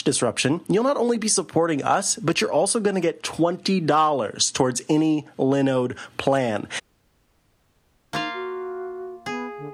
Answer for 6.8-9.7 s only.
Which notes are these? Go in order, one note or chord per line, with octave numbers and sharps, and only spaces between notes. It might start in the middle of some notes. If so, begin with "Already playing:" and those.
A#3 D#4 F4 F5
F#4
B3 G#4
D3